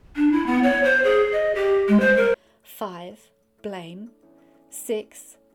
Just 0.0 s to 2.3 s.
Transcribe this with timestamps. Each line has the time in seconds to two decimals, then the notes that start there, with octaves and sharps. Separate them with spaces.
0.16 D4
0.32 E4
0.46 B3
0.63 C#5
0.84 C5
1.04 G#4
1.32 D#5
1.55 G4
1.88 G#3
2.00 C5
2.17 A#4